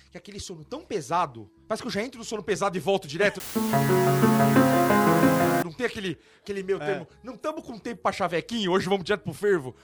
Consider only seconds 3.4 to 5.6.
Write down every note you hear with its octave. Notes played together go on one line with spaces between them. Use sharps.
A3
C#3
F#3
C#3
A3
C#3
C4
F4
G#3
E3
C4
F4